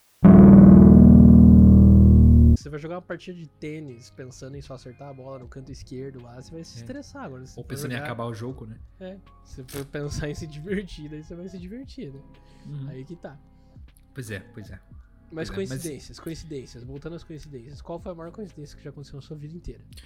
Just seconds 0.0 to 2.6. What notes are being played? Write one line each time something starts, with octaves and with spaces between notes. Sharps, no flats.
D#1 F3 G3 D4